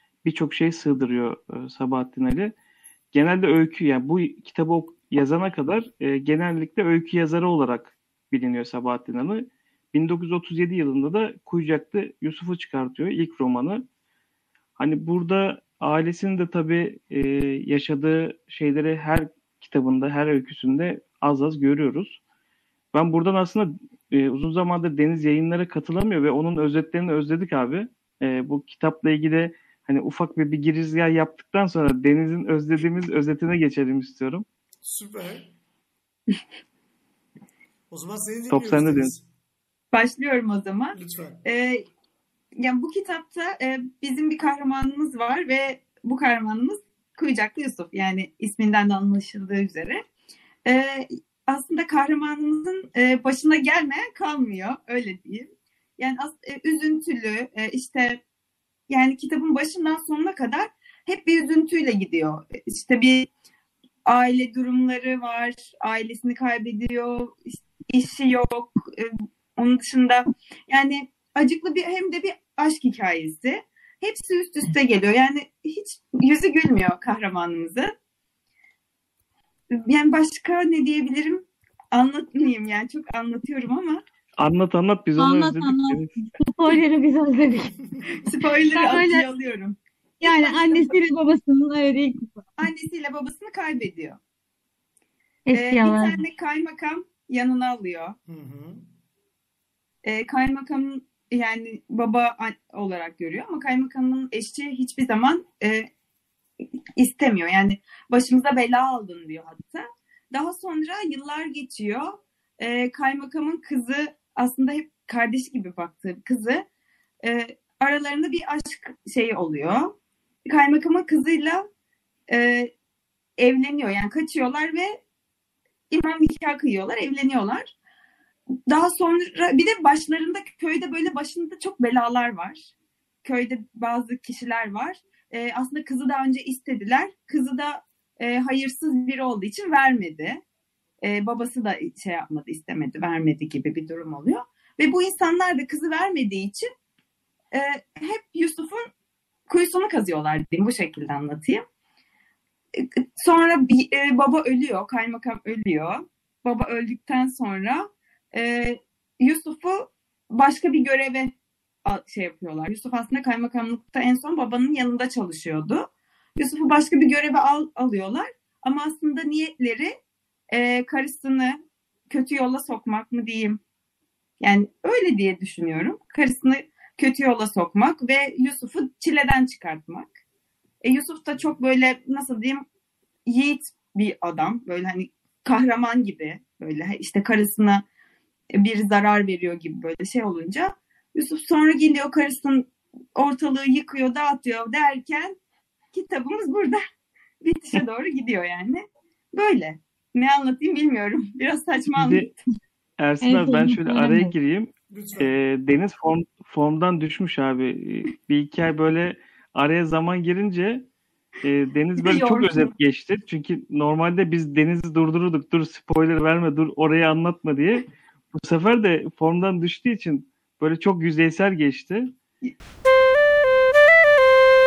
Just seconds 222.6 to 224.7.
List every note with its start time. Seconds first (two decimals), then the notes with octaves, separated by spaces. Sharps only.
222.85 C5
223.15 D5
223.44 C5
223.73 D5
223.88 E5
224.04 D5
224.18 C5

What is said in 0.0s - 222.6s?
birçok şey sığdırıyor e, Sabahattin Ali. Genelde öykü yani bu kitabı yazana kadar e, genellikle öykü yazarı olarak biliniyor Sabahattin Ali. 1937 yılında da Kuyucaklı Yusuf'u çıkartıyor ilk romanı. Hani burada ailesinin de tabii e, yaşadığı şeyleri her kitabında, her öyküsünde az az görüyoruz. Ben buradan aslında e, uzun zamandır Deniz yayınlara katılamıyor ve onun özetlerini özledik abi. E, bu kitapla ilgili hani ufak bir, bir girizgah yaptıktan sonra Deniz'in özlediğimiz özetine geçelim istiyorum. Süper. O zaman seni dinliyoruz. Top sende Deniz. Başlıyorum o zaman. Lütfen. Ee, yani bu kitapta e, bizim bir kahramanımız var ve bu kahramanımız Kuyucaklı Yusuf. Yani isminden de anlaşıldığı üzere. Ee, aslında kahramanımızın e, başına gelmeyen kalmıyor. Öyle diyeyim. Yani e, üzüntülü e, işte yani kitabın başından sonuna kadar hep bir üzüntüyle gidiyor. İşte bir aile durumları var. Ailesini kaybediyor. iş- işi yok. Onun dışında yani acıklı bir hem de bir aşk hikayesi. Hepsi üst üste geliyor. Yani hiç yüzü gülmüyor kahramanımızın. Yani başka ne diyebilirim? Anlatmayayım yani çok anlatıyorum ama Anlat anlat biz onu Anlat, özledik. anlat. Spoiler'ı biz özledik. spoiler'ı öyle- alıyorum. Yani annesiyle babasının ilk Annesiyle babasını kaybediyor. eski Ee, bir tane kaymakam yanına alıyor. Hı hı. Ee, kaymakamın yani baba olarak görüyor ama kaymakamın eşi hiçbir zaman e, istemiyor. Yani başımıza bela aldın diyor hatta. Daha sonra yıllar geçiyor. Ee, kaymakamın kızı aslında hep kardeşi gibi baktığı kızı e, aralarında bir aşk şeyi oluyor. Kaymakamın kızıyla e, evleniyor. Yani kaçıyorlar ve imam nikah kıyıyorlar, evleniyorlar. Daha sonra bir de başlarında köyde böyle başında çok belalar var. Köyde bazı kişiler var. E, aslında kızı daha önce istediler. Kızı da e, hayırsız biri olduğu için vermedi. E, babası da şey yapmadı, istemedi, vermedi gibi bir durum oluyor. Ve bu insanlar da kızı vermediği için e, hep Yusuf'un kuyusunu kazıyorlar diyeyim. Bu şekilde anlatayım. E, sonra e, baba ölüyor, kaymakam ölüyor. Baba öldükten sonra e, Yusuf'u başka bir göreve şey yapıyorlar. Yusuf aslında kaymakamlıkta en son babanın yanında çalışıyordu. Yusuf'u başka bir göreve al, alıyorlar. Ama aslında niyetleri e, karısını kötü yola sokmak mı diyeyim. Yani öyle diye düşünüyorum. Karısını kötü yola sokmak ve Yusuf'u çileden çıkartmak. E, Yusuf da çok böyle nasıl diyeyim yiğit bir adam. Böyle hani kahraman gibi böyle işte karısına bir zarar veriyor gibi böyle şey olunca Yusuf sonra gidiyor karısının ortalığı yıkıyor dağıtıyor derken kitabımız burada bitişe doğru gidiyor yani. Böyle. Ne anlatayım bilmiyorum. Biraz saçma anlattım. Ersin abi ben şöyle araya gireyim. E, Deniz form, formdan düşmüş abi. Bir iki ay böyle araya zaman girince e, Deniz böyle çok özet geçti. Çünkü normalde biz Deniz'i durdururduk. Dur spoiler verme, dur orayı anlatma diye. Bu sefer de formdan düştüğü için böyle çok yüzeysel geçti.